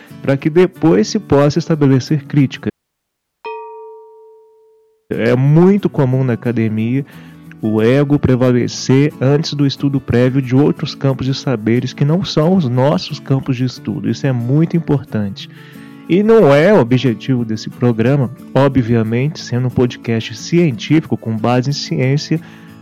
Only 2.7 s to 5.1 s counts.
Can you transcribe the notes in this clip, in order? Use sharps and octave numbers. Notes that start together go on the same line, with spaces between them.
A4 A#5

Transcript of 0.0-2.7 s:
para que depois se possa estabelecer crítica.